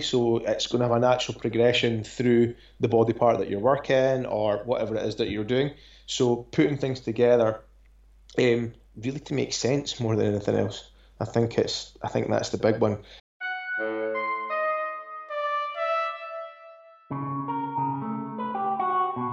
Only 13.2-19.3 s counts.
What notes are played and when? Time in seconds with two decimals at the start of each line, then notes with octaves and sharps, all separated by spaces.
13.41 F#5
13.79 A2
14.15 C6
14.49 D#5
15.30 D5
15.76 E5
17.11 C#3
17.48 A#4
17.78 C#3
18.02 A3
18.39 B4
18.55 G4
18.79 F#4
19.16 B2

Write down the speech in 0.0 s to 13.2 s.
So it's going to have a natural progression through the body part that you're working or whatever it is that you're doing. So putting things together um, really to make sense more than anything else. I think it's I think that's the big one.